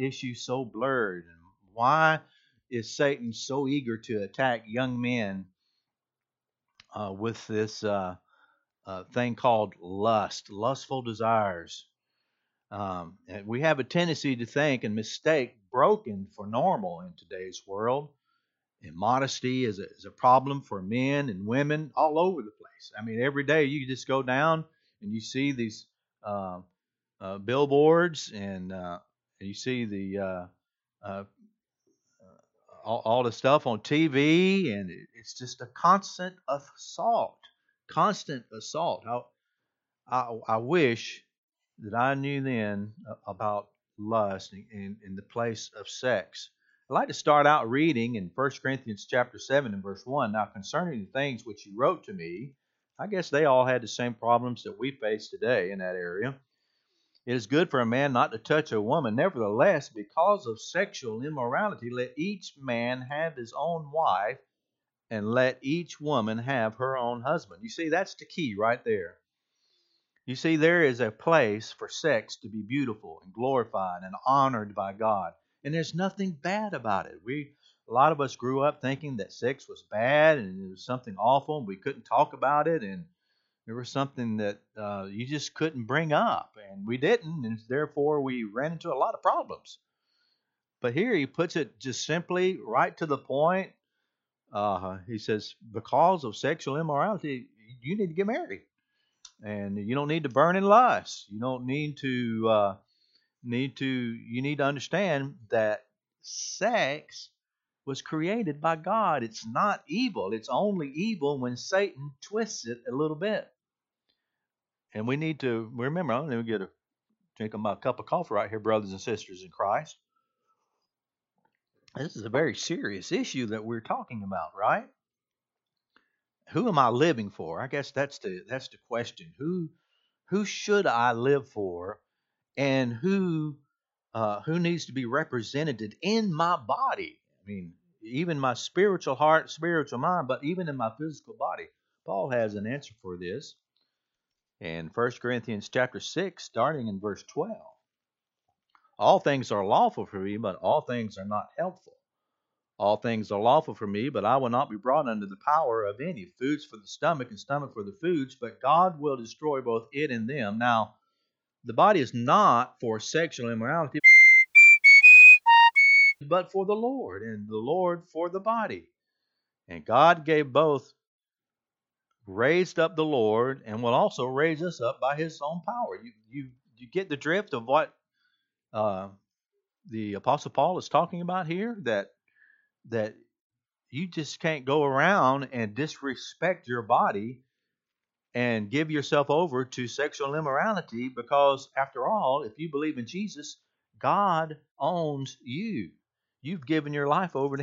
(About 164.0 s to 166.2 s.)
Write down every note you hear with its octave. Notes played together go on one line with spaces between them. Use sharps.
C7
D7
C#7
D#7
A#5
C#7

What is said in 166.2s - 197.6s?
but for the Lord, and the Lord for the body. And God gave both, raised up the Lord, and will also raise us up by his own power. You, you, you get the drift of what uh, the Apostle Paul is talking about here? That that you just can't go around and disrespect your body and give yourself over to sexual immorality because, after all, if you believe in Jesus, God owns you. You've given your life over to